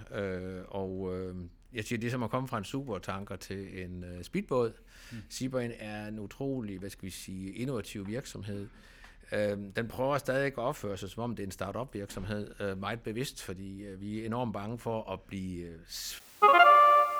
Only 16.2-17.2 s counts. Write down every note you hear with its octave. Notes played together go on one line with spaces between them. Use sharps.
G#4
C#5
F4
F5
D5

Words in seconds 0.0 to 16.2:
øh, og øh, jeg siger, det er som at komme fra en supertanker til en øh, speedbåd. Mm. Seabrain er en utrolig, hvad skal vi sige, innovativ virksomhed, Øh, den prøver stadig at opføre sig, som om det er en startup virksomhed, øh, meget bevidst, fordi øh, vi er enormt bange for at blive øh,